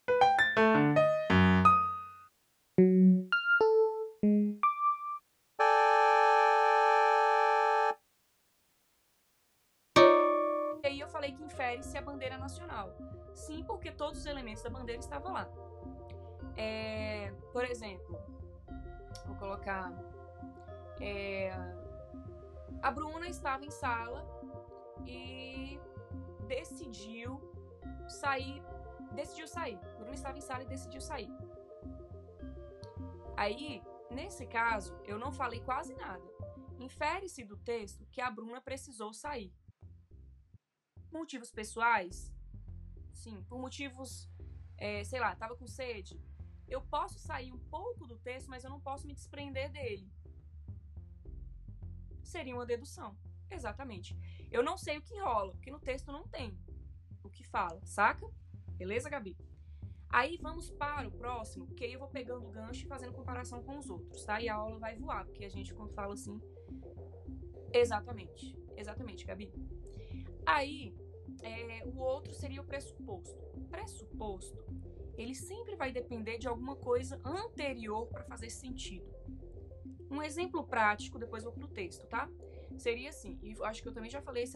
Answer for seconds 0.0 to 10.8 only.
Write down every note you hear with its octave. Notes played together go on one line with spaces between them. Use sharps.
B4
G5
A6
A3
D3
D#5
F#2
D#6
F#3
F6
A4
G#3
D6
A4 D5 G5 G#5
D#4 F4 C#5 D5 C#6 D6